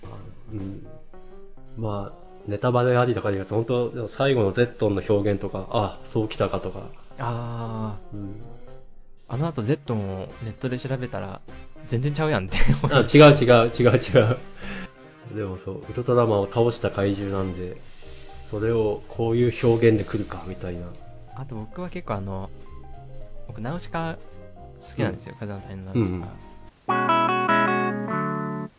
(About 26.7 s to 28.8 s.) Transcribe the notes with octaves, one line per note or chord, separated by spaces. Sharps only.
B2 G#3 C#4 F#4
E4
F#4
B2 G#3 C#4 E4
F#4
D3 F#3 A3